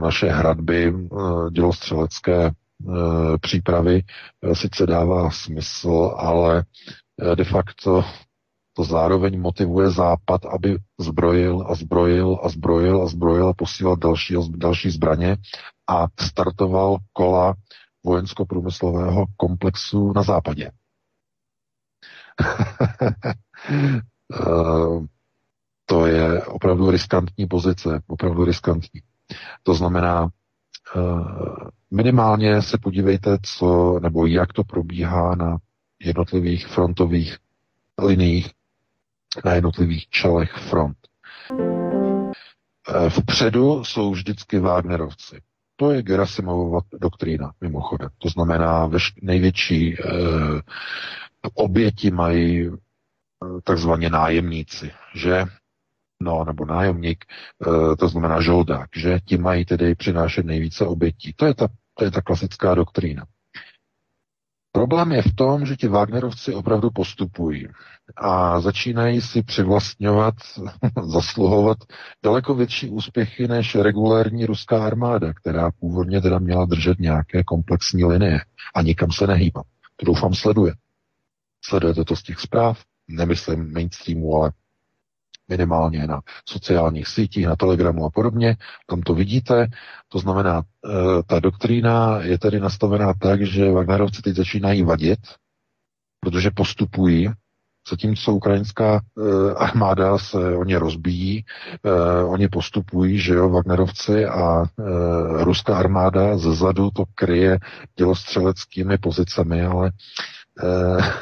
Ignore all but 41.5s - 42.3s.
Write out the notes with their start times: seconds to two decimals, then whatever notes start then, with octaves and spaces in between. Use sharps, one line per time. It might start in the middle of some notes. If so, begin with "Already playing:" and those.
Already playing: C4
41.59 F3 A3
41.91 G3 C4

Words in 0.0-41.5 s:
naše hradby, eh, dělostřelecké přípravy, sice dává smysl, ale de facto to zároveň motivuje Západ, aby zbrojil a zbrojil a zbrojil a zbrojil a posílal další, další zbraně a startoval kola vojensko-průmyslového komplexu na západě. Eh, to je opravdu riskantní pozice, opravdu riskantní. To znamená, eh, minimálně se podívejte, co nebo jak to probíhá na jednotlivých frontových liniích na jednotlivých čelech front.